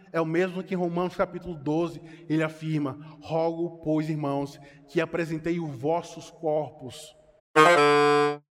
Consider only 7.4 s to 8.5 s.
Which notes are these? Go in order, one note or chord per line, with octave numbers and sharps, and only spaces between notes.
D#3
F3
D3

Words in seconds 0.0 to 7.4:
é o mesmo que em Romanos capítulo 12 ele afirma: Rogo, pois, irmãos, que apresentei os vossos corpos